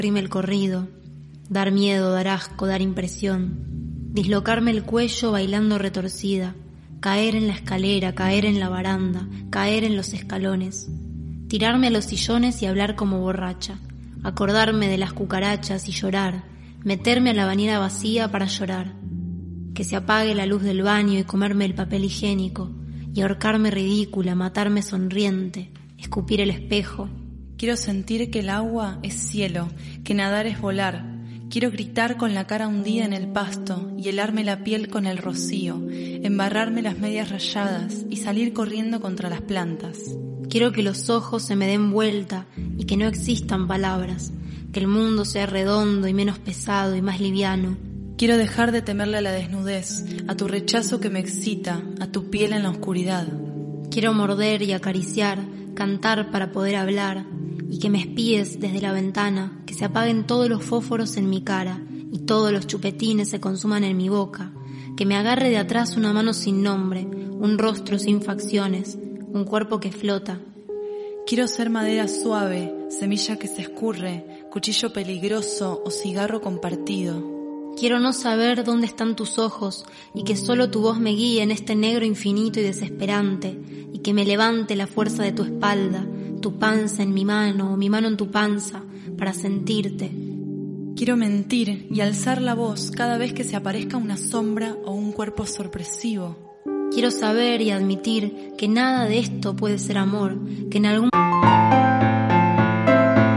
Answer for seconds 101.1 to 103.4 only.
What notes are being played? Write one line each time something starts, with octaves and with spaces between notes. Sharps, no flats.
F3 D6
C6
A2 A#5
A5
C4 G5
A2
F3
A2
C4 E5
A2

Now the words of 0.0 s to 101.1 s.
rímel corrido, dar miedo, dar asco, dar impresión, dislocarme el cuello bailando retorcida, caer en la escalera, caer en la baranda, caer en los escalones, tirarme a los sillones y hablar como borracha, acordarme de las cucarachas y llorar, meterme a la bañera vacía para llorar, que se apague la luz del baño y comerme el papel higiénico, y ahorcarme ridícula, matarme sonriente, escupir el espejo. Quiero sentir que el agua es cielo, que nadar es volar. Quiero gritar con la cara hundida en el pasto y helarme la piel con el rocío, embarrarme las medias rayadas y salir corriendo contra las plantas. Quiero que los ojos se me den vuelta y que no existan palabras, que el mundo sea redondo y menos pesado y más liviano. Quiero dejar de temerle a la desnudez, a tu rechazo que me excita, a tu piel en la oscuridad. Quiero morder y acariciar, cantar para poder hablar, y que me espíes desde la ventana, que se apaguen todos los fósforos en mi cara y todos los chupetines se consuman en mi boca, que me agarre de atrás una mano sin nombre, un rostro sin facciones, un cuerpo que flota. Quiero ser madera suave, semilla que se escurre, cuchillo peligroso o cigarro compartido. Quiero no saber dónde están tus ojos y que solo tu voz me guíe en este negro infinito y desesperante y que me levante la fuerza de tu espalda, tu panza en mi mano o mi mano en tu panza para sentirte. Quiero mentir y alzar la voz cada vez que se aparezca una sombra o un cuerpo sorpresivo. Quiero saber y admitir que nada de esto puede ser amor, que en algún